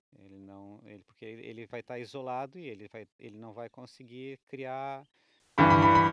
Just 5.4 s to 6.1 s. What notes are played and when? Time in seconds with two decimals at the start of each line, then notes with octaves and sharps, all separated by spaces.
5.58 G2 E3 B5
5.70 B5
5.82 B5
5.95 B5